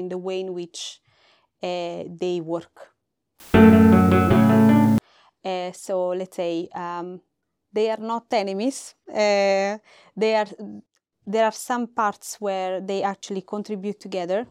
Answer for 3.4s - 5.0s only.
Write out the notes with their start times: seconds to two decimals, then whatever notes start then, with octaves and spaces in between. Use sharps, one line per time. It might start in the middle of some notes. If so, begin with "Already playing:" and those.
3.54 F#2 A2 A3
3.73 A3
3.92 F#3
4.12 F#3
4.30 A2 C#3 F#3
4.49 A3
4.69 D4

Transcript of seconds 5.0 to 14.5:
Uh, so let's say um, they are not enemies. Uh, they are there are some parts where they actually contribute together.